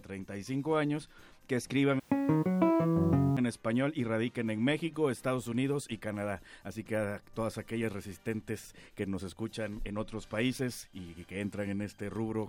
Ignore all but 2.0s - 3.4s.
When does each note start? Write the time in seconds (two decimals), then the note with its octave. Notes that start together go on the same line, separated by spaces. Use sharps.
2.12 C#4
2.29 D#3
2.46 F#3
2.62 E4
2.80 E3
2.96 F#2
3.13 C#3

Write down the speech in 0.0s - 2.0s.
35 años que escriban